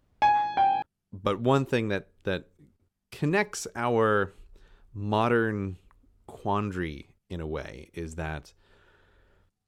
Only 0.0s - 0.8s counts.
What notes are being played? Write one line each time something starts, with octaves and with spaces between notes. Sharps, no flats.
G#5
G5